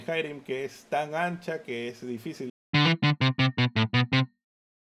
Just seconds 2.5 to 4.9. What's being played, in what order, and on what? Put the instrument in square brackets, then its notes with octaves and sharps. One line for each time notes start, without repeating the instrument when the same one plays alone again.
[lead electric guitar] D3
E3
D3
C3
C3
B2
A2
B2
C3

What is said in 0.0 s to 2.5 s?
Skyrim que es tan ancha que es difícil